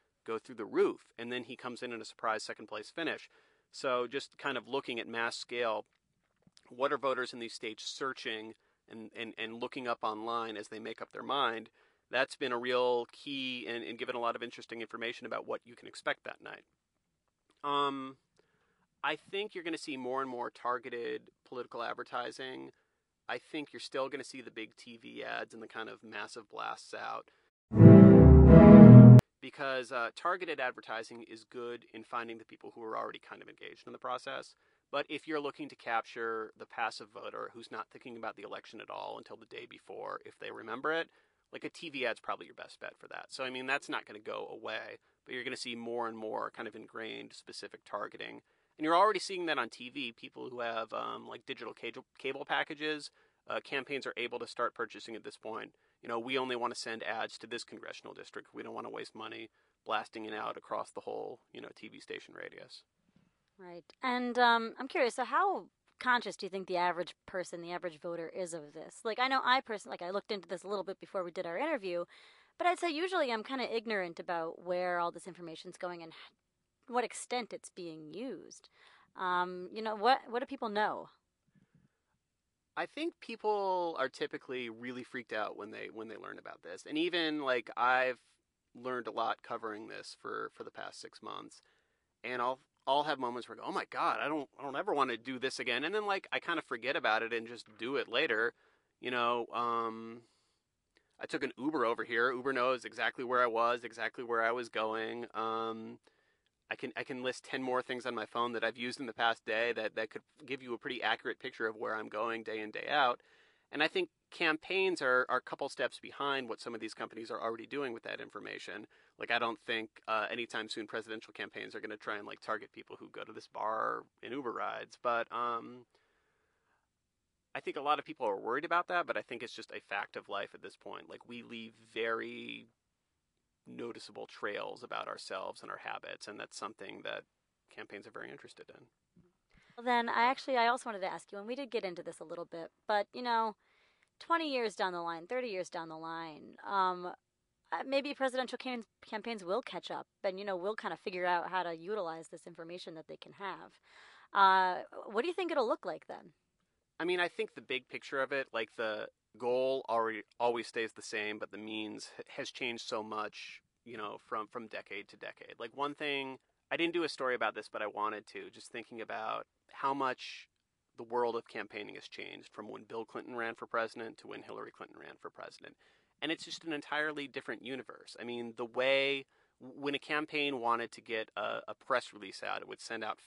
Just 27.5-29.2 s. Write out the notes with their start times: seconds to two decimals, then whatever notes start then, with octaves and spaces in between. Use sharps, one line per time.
27.75 A2 C3 E3 G3
28.16 D2
28.47 F1 E3 G#3 A#3
28.85 B2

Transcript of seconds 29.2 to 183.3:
because uh, targeted advertising is good in finding the people who are already kind of engaged in the process. But if you're looking to capture the passive voter who's not thinking about the election at all until the day before, if they remember it, like a TV ad's probably your best bet for that. So I mean that's not going to go away, but you're going to see more and more kind of ingrained specific targeting, and you're already seeing that on TV. People who have um, like digital cable packages, uh, campaigns are able to start purchasing at this point. You know, we only want to send ads to this congressional district. We don't want to waste money blasting it out across the whole you know TV station radius. Right. And um, I'm curious. So, how conscious do you think the average person, the average voter, is of this? Like, I know I personally, like, I looked into this a little bit before we did our interview, but I'd say usually I'm kind of ignorant about where all this information's going and what extent it's being used. Um, you know, what what do people know? I think people are typically really freaked out when they when they learn about this, and even like I've learned a lot covering this for for the past six months, and I'll I'll have moments where I go, oh my god, I don't I don't ever want to do this again, and then like I kind of forget about it and just do it later, you know. Um, I took an Uber over here. Uber knows exactly where I was, exactly where I was going. Um, I can I can list ten more things on my phone that I've used in the past day that that could give you a pretty accurate picture of where I'm going day in day out. And I think campaigns are, are a couple steps behind what some of these companies are already doing with that information. Like I don't think uh, anytime soon presidential campaigns are going to try and like target people who go to this bar in Uber rides. But um, I think a lot of people are worried about that. But I think it's just a fact of life at this point. Like we leave very noticeable trails about ourselves and our habits, and that's something that campaigns are very interested in. Then I actually I also wanted to ask you, and we did get into this a little bit, but you know, twenty years down the line, thirty years down the line, um, uh, maybe presidential cam- campaigns will catch up, and you know, we'll kind of figure out how to utilize this information that they can have. Uh, what do you think it'll look like then? I mean, I think the big picture of it, like the goal already always stays the same, but the means has changed so much, you know, from from decade to decade. Like one thing, I didn't do a story about this, but I wanted to. Just thinking about how much the world of campaigning has changed from when Bill Clinton ran for president to when Hillary Clinton ran for president, and it's just an entirely different universe. I mean, the way when a campaign wanted to get a, a press release out, it would send out